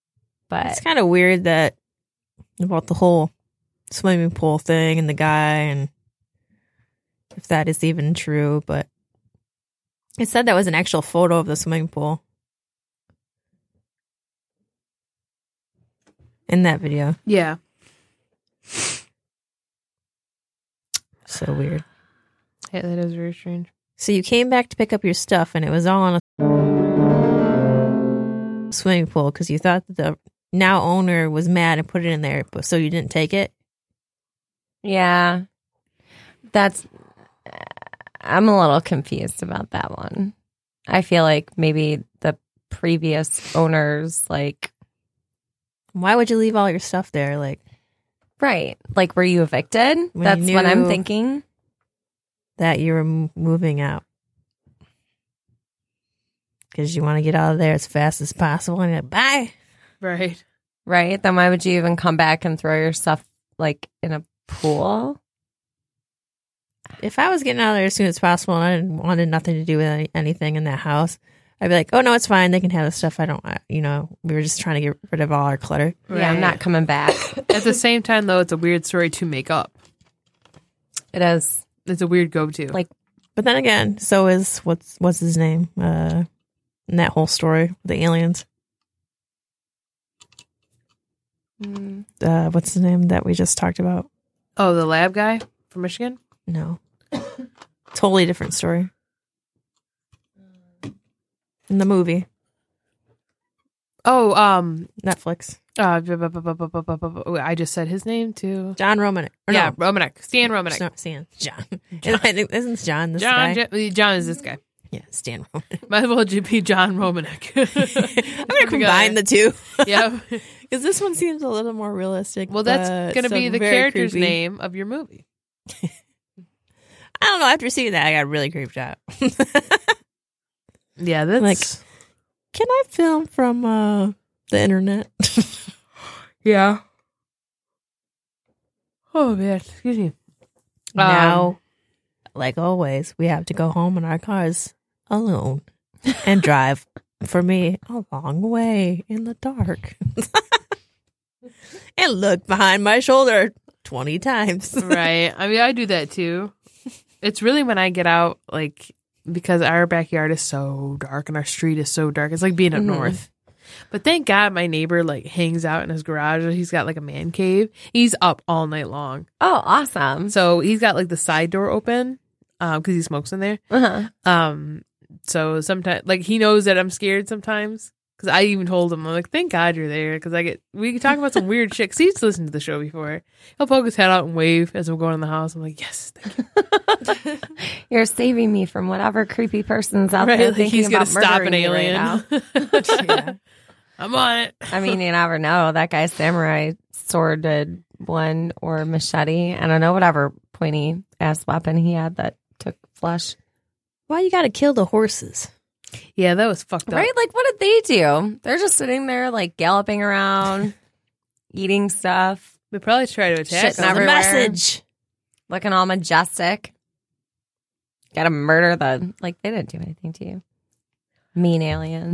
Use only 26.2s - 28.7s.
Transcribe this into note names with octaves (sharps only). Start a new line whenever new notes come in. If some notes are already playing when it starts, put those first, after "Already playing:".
D3 G#3
G3
F#3
D3 G#3
A#3
A#3
A3
C3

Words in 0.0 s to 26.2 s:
But It's kind of weird that about the whole swimming pool thing and the guy and if that is even true, but it said that was an actual photo of the swimming pool in that video. Yeah. So weird. Yeah, that is very strange. So you came back to pick up your stuff and it was all on a